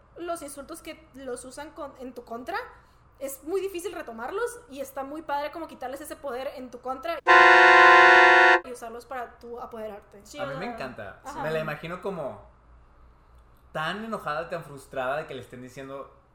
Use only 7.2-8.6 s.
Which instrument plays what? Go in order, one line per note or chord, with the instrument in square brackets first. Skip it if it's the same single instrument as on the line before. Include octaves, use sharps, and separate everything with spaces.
[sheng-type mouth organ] F4 F#4 B4 C5 A5 A#5